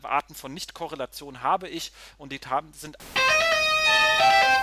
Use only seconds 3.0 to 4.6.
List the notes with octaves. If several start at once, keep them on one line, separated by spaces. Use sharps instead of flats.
C5
D#5
E5
D#5
A5
E5 G5
E5
C5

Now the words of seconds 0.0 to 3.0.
Arten von Nicht-Korrelation habe ich und die sind